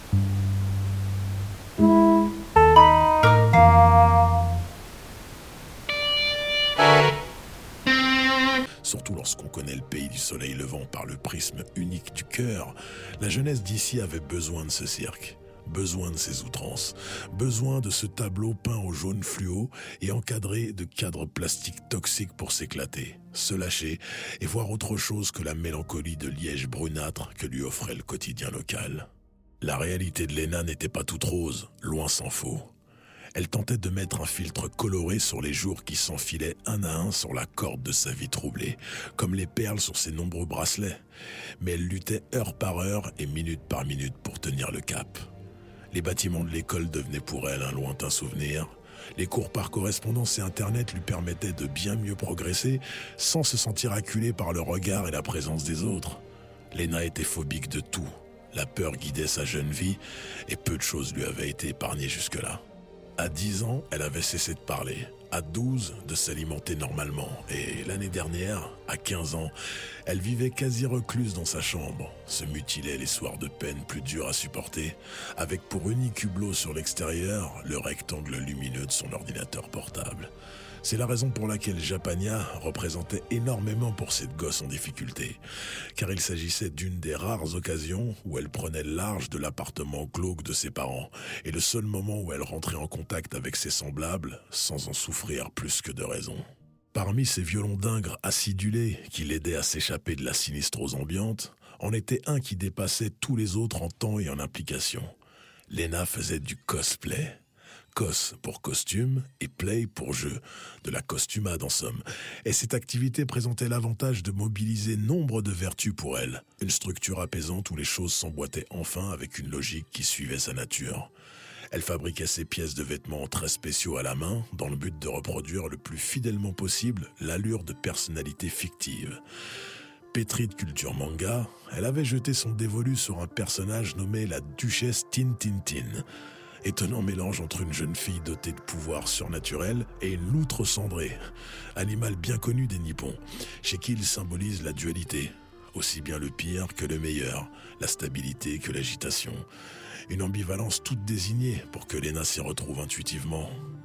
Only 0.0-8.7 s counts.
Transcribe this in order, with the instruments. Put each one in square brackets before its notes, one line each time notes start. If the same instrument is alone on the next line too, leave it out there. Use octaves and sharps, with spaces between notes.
[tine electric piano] G2
[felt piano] G#3 [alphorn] E4
[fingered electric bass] D#2 [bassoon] A4
[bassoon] D#4 [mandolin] B5
[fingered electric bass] A2 [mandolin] A#4 D6 F6
[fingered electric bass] F2 E3 [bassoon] A#3 [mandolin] F5
[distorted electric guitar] D5
[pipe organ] D3 [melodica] D4 E5 G#5 [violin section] F#4 A#4 B4
[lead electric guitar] C4